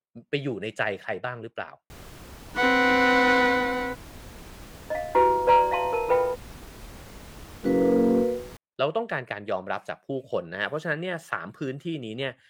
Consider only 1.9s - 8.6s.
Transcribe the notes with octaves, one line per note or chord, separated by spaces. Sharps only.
C4 B4 F#5
D#5 F5
E4 F#4 G4 B4
B4 D5 E5 A#5 C6
E5 F5 A5 C6
A#4 A5
F4 A4 B4 E5 G5 B5
F#1 A#3 F#4 B4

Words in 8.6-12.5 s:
เราต้องการการยอมรับจากผู้คนนะฮะเพราะฉะนั้นเนี่ยสามพื้นที่นี้เนี่ย